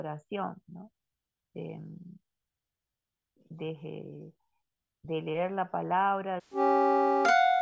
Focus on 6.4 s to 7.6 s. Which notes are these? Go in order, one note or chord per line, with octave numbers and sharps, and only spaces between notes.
C#4 G4
F5 F#5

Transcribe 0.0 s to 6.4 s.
oración, ¿no? De, de- de leer la palabra,